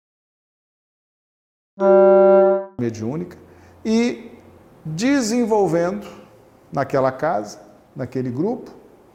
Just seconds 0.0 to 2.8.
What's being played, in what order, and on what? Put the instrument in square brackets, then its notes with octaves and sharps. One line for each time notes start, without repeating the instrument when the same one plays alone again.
[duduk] G3 [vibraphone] F#4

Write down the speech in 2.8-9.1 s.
mediúnica e desenvolvendo naquela casa, naquele grupo,